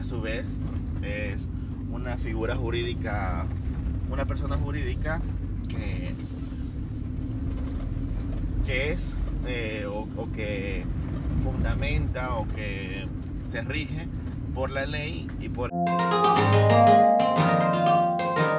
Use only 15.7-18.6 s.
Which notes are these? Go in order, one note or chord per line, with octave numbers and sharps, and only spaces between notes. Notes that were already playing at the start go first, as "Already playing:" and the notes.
Already playing: F2 F3
C5
A#4
G#4
G4
G#2 G3 C4
G#3
A#3
G#3
C4
F2 D#3 G3
A#4
C5
F4
G4
C5
D#3 G3 A#4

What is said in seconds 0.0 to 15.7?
a su vez es una figura jurídica, una persona jurídica que, que es eh, o, o, que fundamenta o que se rige por la ley y por